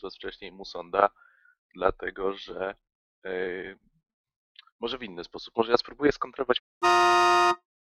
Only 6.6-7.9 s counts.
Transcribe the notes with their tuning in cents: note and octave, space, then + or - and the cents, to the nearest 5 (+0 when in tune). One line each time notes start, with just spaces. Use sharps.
F4 +20 A#5 +0 D#6 +0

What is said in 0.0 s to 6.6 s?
Was wcześniej Musonda, dlatego że y, może w inny sposób. Może ja spróbuję skontrować